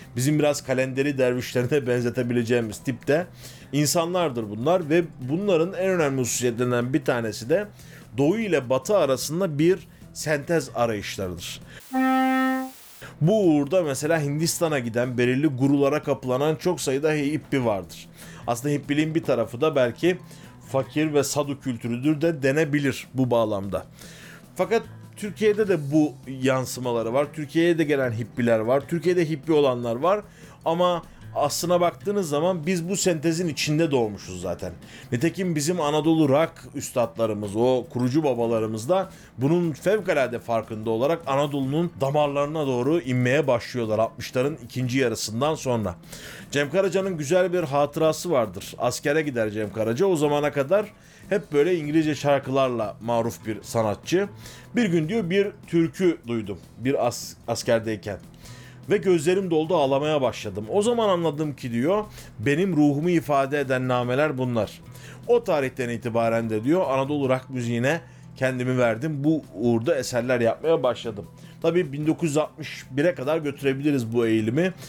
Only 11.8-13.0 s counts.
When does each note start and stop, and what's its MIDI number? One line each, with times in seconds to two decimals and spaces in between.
11.93 12.64 60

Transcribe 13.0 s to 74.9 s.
Bu uğurda mesela Hindistan'a giden belirli gurulara kapılanan çok sayıda hippi vardır. Aslında hippiliğin bir tarafı da belki fakir ve sadu kültürüdür de denebilir bu bağlamda. Fakat Türkiye'de de bu yansımaları var. Türkiye'ye de gelen hippiler var. Türkiye'de hippi olanlar var. Ama aslına baktığınız zaman biz bu sentezin içinde doğmuşuz zaten. Nitekim bizim Anadolu rock üstadlarımız, o kurucu babalarımız da bunun fevkalade farkında olarak Anadolu'nun damarlarına doğru inmeye başlıyorlar 60'ların ikinci yarısından sonra. Cem Karaca'nın güzel bir hatırası vardır. Askere gider Cem Karaca. O zamana kadar hep böyle İngilizce şarkılarla maruf bir sanatçı. Bir gün diyor bir türkü duydum bir as askerdeyken ve gözlerim doldu ağlamaya başladım. O zaman anladım ki diyor benim ruhumu ifade eden nameler bunlar. O tarihten itibaren de diyor Anadolu rock müziğine kendimi verdim. Bu uğurda eserler yapmaya başladım. Tabii 1961'e kadar götürebiliriz bu eğilimi.